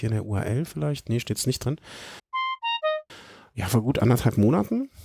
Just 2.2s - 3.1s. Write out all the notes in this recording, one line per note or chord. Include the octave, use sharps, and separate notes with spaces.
C6
A#5
D#5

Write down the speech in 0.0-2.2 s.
hier in der URL vielleicht? Nee, steht es nicht drin.